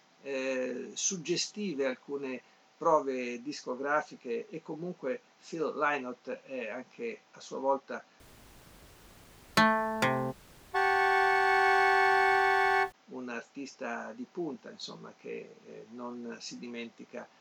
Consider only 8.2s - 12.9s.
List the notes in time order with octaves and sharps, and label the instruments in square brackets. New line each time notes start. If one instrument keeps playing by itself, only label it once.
[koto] A3
C3
[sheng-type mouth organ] G4 F#5 A5 C#6